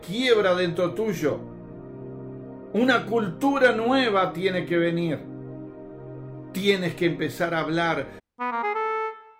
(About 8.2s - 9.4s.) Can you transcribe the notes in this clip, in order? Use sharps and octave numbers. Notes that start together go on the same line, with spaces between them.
B3
A#3
G#4
A4